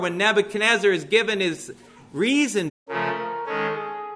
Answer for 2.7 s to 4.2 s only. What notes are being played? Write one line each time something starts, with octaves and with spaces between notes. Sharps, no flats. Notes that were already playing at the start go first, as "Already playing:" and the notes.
C#3 F3 A3 A#4
A#4
D#3 G#3 C#4 A4
G#4